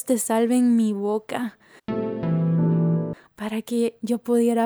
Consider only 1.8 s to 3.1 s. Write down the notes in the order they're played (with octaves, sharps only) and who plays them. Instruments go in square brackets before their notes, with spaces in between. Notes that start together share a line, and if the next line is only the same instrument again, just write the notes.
[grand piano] A#2 G3 C4 G4 [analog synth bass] A3
[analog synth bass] E3
[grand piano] A#2 A3 D4 G4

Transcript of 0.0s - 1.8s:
te salve en mi boca